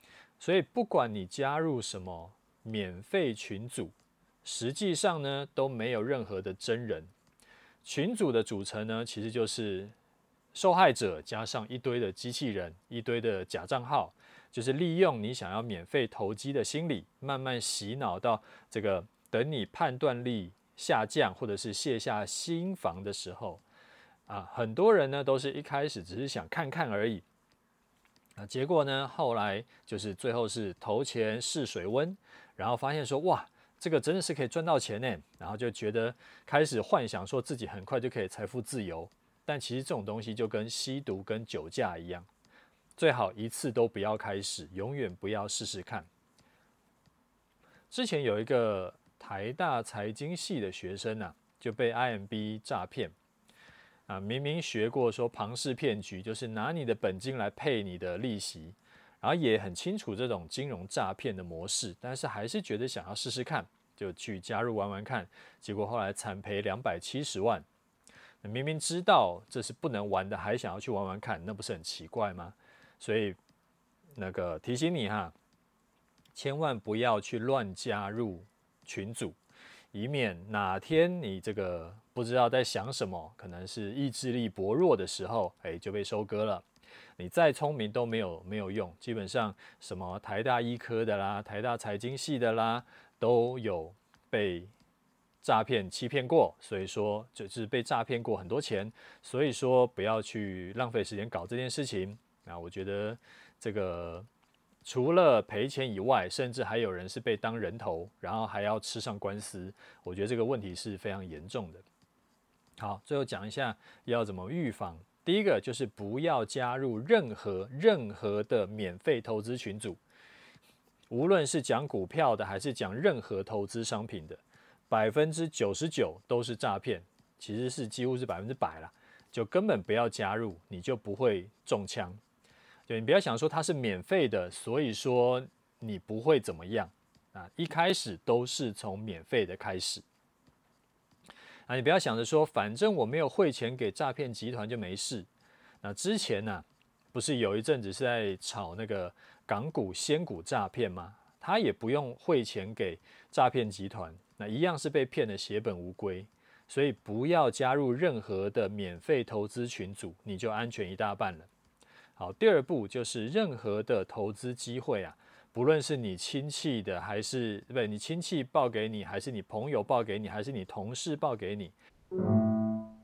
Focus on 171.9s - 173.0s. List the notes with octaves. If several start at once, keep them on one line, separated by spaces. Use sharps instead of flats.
F#3
G#2
A2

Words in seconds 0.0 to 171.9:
所以不管你加入什么免费群组，实际上呢都没有任何的真人。群组的组成呢，其实就是受害者加上一堆的机器人，一堆的假账号，就是利用你想要免费投机的心理，慢慢洗脑到这个等你判断力下降或者是卸下心防的时候。啊，很多人呢都是一开始只是想看看而已，啊，结果呢后来就是最后是投钱试水温，然后发现说哇，这个真的是可以赚到钱呢，然后就觉得开始幻想说自己很快就可以财富自由，但其实这种东西就跟吸毒跟酒驾一样，最好一次都不要开始，永远不要试试看。之前有一个台大财经系的学生啊，就被 IMB 诈骗。啊，明明学过说庞氏骗局就是拿你的本金来配你的利息，然后也很清楚这种金融诈骗的模式，但是还是觉得想要试试看，就去加入玩玩看，结果后来惨赔两百七十万。明明知道这是不能玩的，还想要去玩玩看，那不是很奇怪吗？所以那个提醒你哈，千万不要去乱加入群组，以免哪天你这个不知道在想什么，可能是意志力薄弱的时候，哎，就被收割了。你再聪明都没有没有用，基本上什么台大医科的啦，台大财经系的啦，都有被。诈骗欺骗过，所以说就是被诈骗过很多钱，所以说不要去浪费时间搞这件事情。那我觉得这个除了赔钱以外，甚至还有人是被当人头，然后还要吃上官司。我觉得这个问题是非常严重的。好，最后讲一下要怎么预防。第一个就是不要加入任何任何的免费投资群组，无论是讲股票的，还是讲任何投资商品的。百分之九十九都是诈骗，其实是几乎是百分之百了，就根本不要加入，你就不会中枪。就你不要想说它是免费的，所以说你不会怎么样啊。一开始都是从免费的开始你不要想着说，反正我没有汇钱给诈骗集团就没事。那之前呢，不是有一阵子是在炒那个港股仙股诈骗吗？他也不用汇钱给诈骗集团。那一样是被骗得血本无归，所以不要加入任何的免费投资群组，你就安全一大半了。好，第二步就是任何的投资机会啊，不论是你亲戚的，还是不对，你亲戚报给你，还是你朋友报给你，还是你同事报给你，